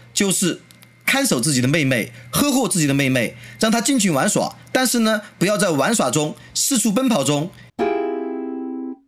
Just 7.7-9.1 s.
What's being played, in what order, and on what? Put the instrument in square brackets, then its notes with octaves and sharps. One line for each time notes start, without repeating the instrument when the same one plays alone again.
[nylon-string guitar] C4 E4 F4 G4 G#4 G5